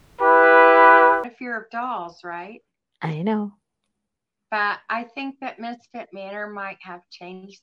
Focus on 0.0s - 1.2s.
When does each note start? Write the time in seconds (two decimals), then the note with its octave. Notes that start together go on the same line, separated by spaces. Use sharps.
0.20 E4 G4 B4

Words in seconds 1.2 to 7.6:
a fear of dolls, right? I know. But I think that Misfit Manor might have changed